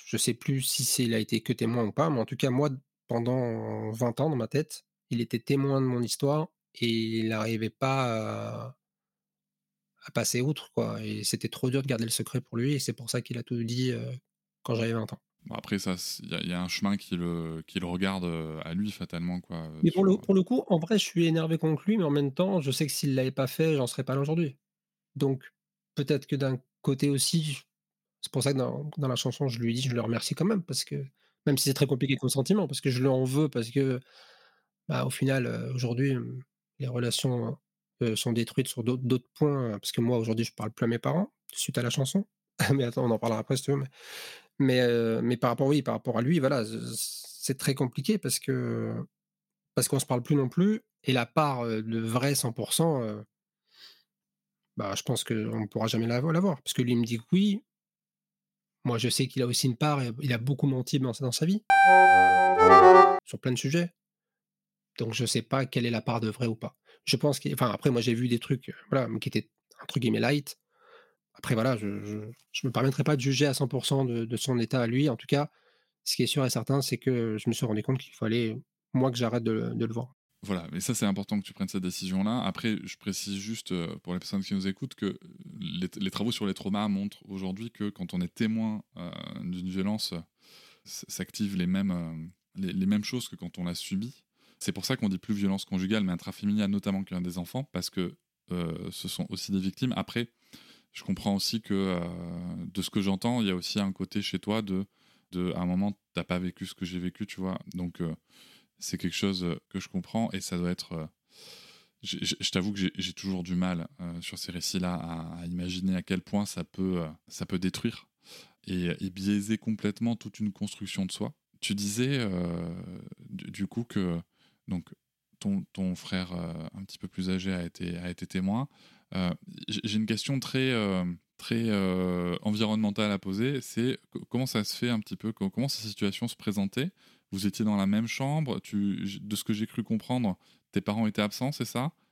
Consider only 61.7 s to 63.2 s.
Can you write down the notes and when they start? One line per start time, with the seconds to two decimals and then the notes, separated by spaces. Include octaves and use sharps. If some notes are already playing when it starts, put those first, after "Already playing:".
Already playing: G5
61.85 F#3
62.09 F#2
62.34 F#3
62.57 F#2 A4
62.69 G4
62.81 F#3 F#4
62.93 G4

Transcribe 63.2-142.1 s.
sur plein de sujets. Donc, je ne sais pas quelle est la part de vrai ou pas. Je pense qu'il. Enfin, après, moi, j'ai vu des trucs, voilà, qui étaient, entre guillemets, light. Après, voilà, je ne me permettrai pas de juger à 100% de, son état à lui. En tout cas, ce qui est sûr et certain, c'est que je me suis rendu compte qu'il fallait, moi, que j'arrête de, le voir. Voilà, mais ça c'est important que tu prennes cette décision-là. Après, je précise juste euh, pour les personnes qui nous écoutent que les, travaux sur les traumas montrent aujourd'hui que quand on est témoin euh, d'une violence, s'activent les mêmes, euh, les, mêmes choses que quand on l'a subi. C'est pour ça qu'on dit plus violence conjugale, mais intrafamiliale, notamment quand il y a des enfants, parce que ce sont aussi des victimes. Après, je comprends aussi que de ce que j'entends, il y a aussi un côté chez toi de, de à un moment, t'as pas vécu ce que j'ai vécu, tu vois. Donc c'est quelque chose euh, que je comprends et ça doit être. Euh, je, t'avoue que j'ai toujours du mal euh, sur ces récits-là à, imaginer à quel point ça peut, ça peut détruire et, biaiser complètement toute une construction de soi. Tu disais du, coup que donc ton, ton frère un petit peu plus âgé a été, a été témoin. j'ai une question très très environnementale à poser, c'est comment ça se fait un petit peu, comment cette situation se présentait? Vous étiez dans la même chambre? De ce que j'ai cru comprendre, tes parents étaient absents, c'est ça?